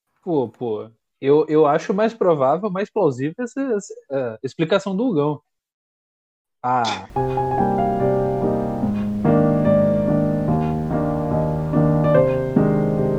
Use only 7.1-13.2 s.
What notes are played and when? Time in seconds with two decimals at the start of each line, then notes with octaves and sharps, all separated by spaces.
7.16 C3 G#5
7.37 G#5
7.51 G#5
7.57 G3 A#3 D#4 G5
7.78 F5
8.00 C3 D5
8.41 G3 A#3 D#4
8.83 G#2
9.25 D#3 A#3 D4
9.65 G#2 D5
10.08 D#3 A#3 D4
10.48 D#2
10.91 D#3 A#3 D4
11.31 D#2 D#5
11.73 D#3 A#3 D4
12.04 D5
12.14 C3 C5
12.56 D#3 G#3 D4
12.97 C3